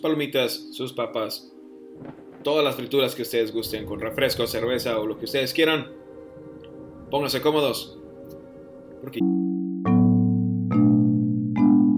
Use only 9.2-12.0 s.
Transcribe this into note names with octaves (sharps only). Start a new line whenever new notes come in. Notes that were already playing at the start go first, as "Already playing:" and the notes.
Already playing: F#3 C#4 E4
A2 F#3 B3
B2 A3 D4
G#3 B3 D4